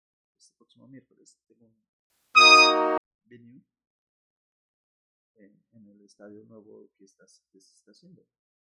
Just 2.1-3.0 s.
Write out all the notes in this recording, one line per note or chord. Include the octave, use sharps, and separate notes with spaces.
A#3 D#4 F#4 D#6